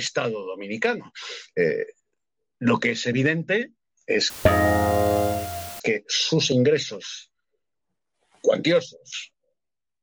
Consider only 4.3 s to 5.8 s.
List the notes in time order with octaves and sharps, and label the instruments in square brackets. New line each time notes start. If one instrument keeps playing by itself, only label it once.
[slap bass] F2 [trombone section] G#2 [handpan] D#5 [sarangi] F5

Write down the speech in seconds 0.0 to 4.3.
Estado dominicano. Eh, lo que es evidente es